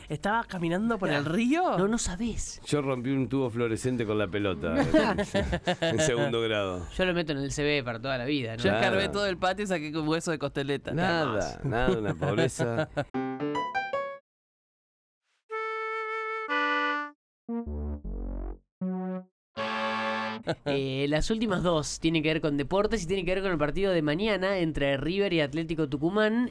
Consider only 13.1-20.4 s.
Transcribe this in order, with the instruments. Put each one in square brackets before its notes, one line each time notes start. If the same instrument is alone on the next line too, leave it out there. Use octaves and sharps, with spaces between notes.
[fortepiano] C3
D3
B5
G5
C#5
[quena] A4
[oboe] D4 [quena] B4
[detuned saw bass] A#3
D2
F#1
F#3
[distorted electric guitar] A2 [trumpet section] F4 G4 A4 [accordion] C#5